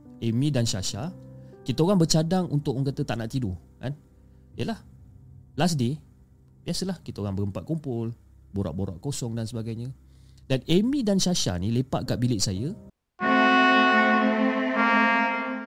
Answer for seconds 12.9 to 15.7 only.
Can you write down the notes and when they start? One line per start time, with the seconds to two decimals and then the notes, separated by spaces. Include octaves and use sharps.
13.22 A3 C4 F#4
14.76 A#3